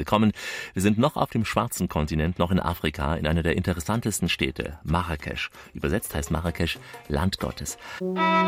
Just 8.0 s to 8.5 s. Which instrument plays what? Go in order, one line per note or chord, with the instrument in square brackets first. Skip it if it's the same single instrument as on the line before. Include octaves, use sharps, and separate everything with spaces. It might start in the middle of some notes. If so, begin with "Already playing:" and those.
Already playing: [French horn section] F#3
[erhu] E4